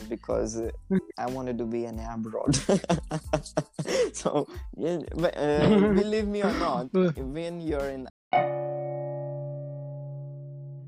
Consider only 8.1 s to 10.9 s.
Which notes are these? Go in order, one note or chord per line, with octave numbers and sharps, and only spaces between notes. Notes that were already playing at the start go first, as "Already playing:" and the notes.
C#3 F4 D5 D#5 F#5